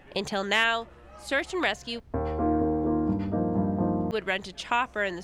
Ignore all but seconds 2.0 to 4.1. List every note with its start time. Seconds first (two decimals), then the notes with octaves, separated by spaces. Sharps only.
2.14 D#2
2.38 D#3 A#3 F4
2.61 D#2
2.84 D#3 A#3 F4
3.08 G2
3.32 F3 A#3 D#4
3.55 G2
3.78 F3 A#3 D#4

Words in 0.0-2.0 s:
Until now, Search and rescue